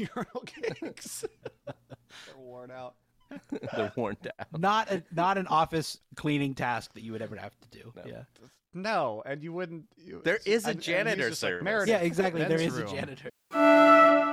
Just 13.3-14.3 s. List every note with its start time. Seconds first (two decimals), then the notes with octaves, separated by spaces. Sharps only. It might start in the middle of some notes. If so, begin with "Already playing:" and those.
13.55 D4 E5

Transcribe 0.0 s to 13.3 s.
Urinal cakes. They're worn out. They're worn down. Not a, not an office cleaning task that you would ever have to do. Yeah, No, and you wouldn't. You, There is a and- and janitor just like, service. "Meredith, yeah, exactly. There men's is a room." janitor.